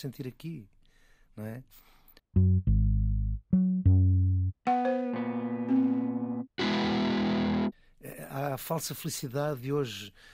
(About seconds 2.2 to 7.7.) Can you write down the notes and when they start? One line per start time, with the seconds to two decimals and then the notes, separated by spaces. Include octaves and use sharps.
2.36 F#2
2.67 G#1
3.53 F#3
3.85 F#2
4.67 B3 F#5
4.85 C5
5.13 A#2 B3
5.69 C4
6.59 G#3 B3 C#4 E4 F#4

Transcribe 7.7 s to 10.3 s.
Há a falsa felicidade de hoje